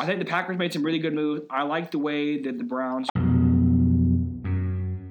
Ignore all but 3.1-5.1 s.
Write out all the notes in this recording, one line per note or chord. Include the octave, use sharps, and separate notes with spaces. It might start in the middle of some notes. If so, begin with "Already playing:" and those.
B1 F2 B2 B3
F#2